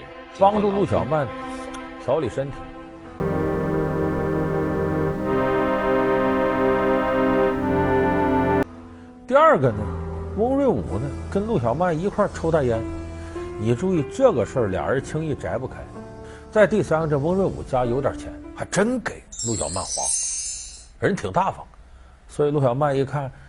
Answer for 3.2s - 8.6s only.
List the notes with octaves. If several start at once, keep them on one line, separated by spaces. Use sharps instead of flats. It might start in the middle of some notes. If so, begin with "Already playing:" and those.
Already playing: F2 D#3 G3
C3 G3 C4 D#4
F2 C3 G3 D4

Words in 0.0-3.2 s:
帮助陆小曼调理身体。